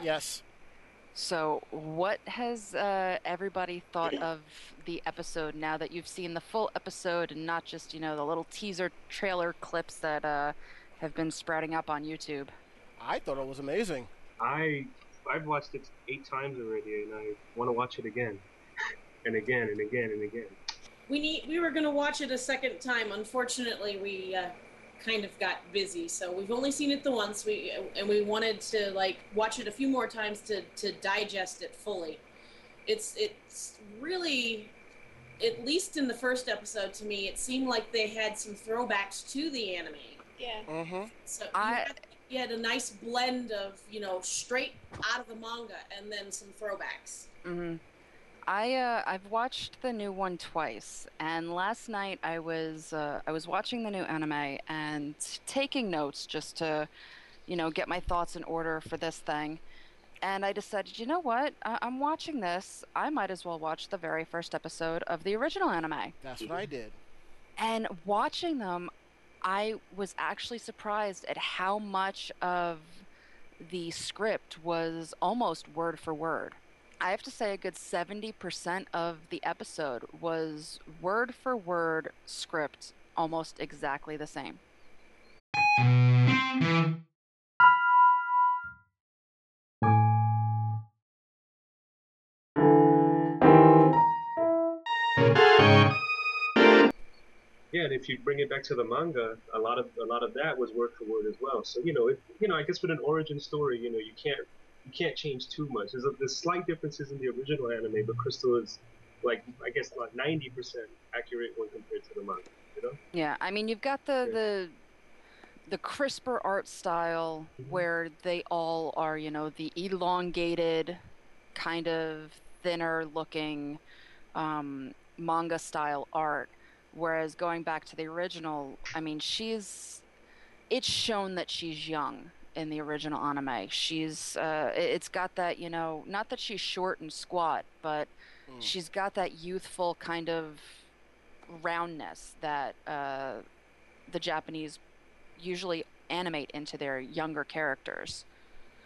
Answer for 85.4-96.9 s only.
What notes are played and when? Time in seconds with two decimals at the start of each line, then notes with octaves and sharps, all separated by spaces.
85.54 G#5
85.78 B2
86.28 C4
86.61 E3
87.60 B5 F6
89.82 A2 G#5 D6
92.56 D3 E3
93.41 D#3 E3 C4 G4
93.93 A#5
94.37 E4
94.86 A#5
95.17 A#2 C#3
95.35 F#4 G#4 A4 F5 C6
95.59 G#2 C#3 D#4 G5 C#6
95.91 D#6
96.56 A3 A#3 C4 D4 F4 G4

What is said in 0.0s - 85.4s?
Yes. So, what has uh, everybody thought of the episode now that you've seen the full episode and not just, you know, the little teaser trailer clips that uh, have been sprouting up on YouTube? I thought it was amazing. I I've watched it eight times already, and I want to watch it again, and again, and again, and again. We need. We were going to watch it a second time. Unfortunately, we uh, kind of got busy, so we've only seen it the once. We and we wanted to like watch it a few more times to to digest it fully. It's it's really, at least in the first episode, to me, it seemed like they had some throwbacks to the anime. Yeah. Mm-hmm. So you, I- had, you had a nice blend of you know straight out of the manga and then some throwbacks. hmm I uh, I've watched the new one twice, and last night I was uh, I was watching the new anime and taking notes just to, you know, get my thoughts in order for this thing. And I decided, you know what? I- I'm watching this. I might as well watch the very first episode of the original anime. That's what I did. And watching them, I was actually surprised at how much of the script was almost word for word. I have to say, a good 70% of the episode was word for word script, almost exactly the same.